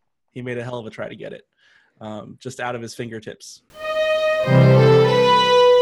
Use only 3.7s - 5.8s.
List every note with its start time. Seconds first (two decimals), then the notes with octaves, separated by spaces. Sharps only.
3.80 D#5
4.44 C3 E3 G3 C5
4.75 A4
5.07 B4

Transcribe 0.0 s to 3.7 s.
He made a hell of a try to get it, um, just out of his fingertips.